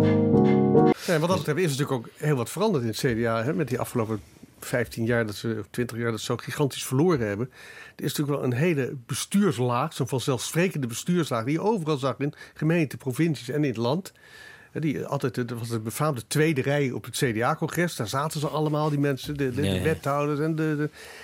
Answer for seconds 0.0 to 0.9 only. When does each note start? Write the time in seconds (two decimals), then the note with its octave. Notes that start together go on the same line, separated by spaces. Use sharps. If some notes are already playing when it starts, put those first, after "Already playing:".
Already playing: G#2 D#3 A#3
0.32 C#3 G#3 F#4 A#4
0.74 D#3 A#3 F#4